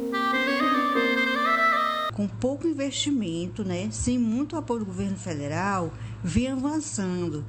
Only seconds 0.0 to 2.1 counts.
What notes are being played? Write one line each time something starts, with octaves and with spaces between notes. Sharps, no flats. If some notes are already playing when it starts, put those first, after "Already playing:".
Already playing: A#3 C4
G4
B3 C#4 C5
B3 C#4 C#5
C4 D4 D#5
B3 C#4 D5
A#3 C4 C5
C5
C5
D5
E5
E5
D5
D#5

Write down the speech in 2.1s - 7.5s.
com pouco investimento, né, sem muito apoio do governo federal, vem avançando,